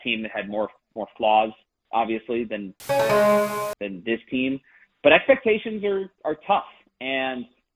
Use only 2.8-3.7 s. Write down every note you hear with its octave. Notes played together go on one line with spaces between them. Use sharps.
C#4
A3
G#3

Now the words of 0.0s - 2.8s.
team that had more more flaws obviously than